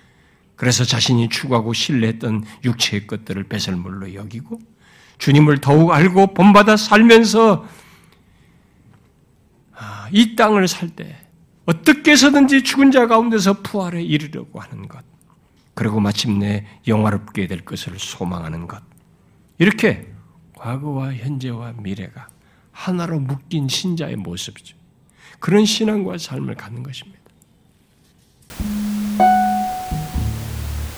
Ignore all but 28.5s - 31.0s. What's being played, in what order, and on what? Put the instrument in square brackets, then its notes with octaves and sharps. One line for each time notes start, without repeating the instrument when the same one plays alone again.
[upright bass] G#3
[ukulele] F#5
[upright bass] D#3
D2 A2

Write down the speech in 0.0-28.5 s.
그래서 자신이 추구하고 신뢰했던 육체의 것들을 배설물로 여기고 주님을 더욱 알고 본받아 살면서 아, 이 땅을 살 때 어떻게 해서든지 죽은 자 가운데서 부활에 이르려고 하는 것 그리고 마침내 영화롭게 될 것을 소망하는 것. 이렇게 과거와 현재와 미래가 하나로 묶인 신자의 모습이죠. 그런 신앙과 삶을 갖는 것입니다.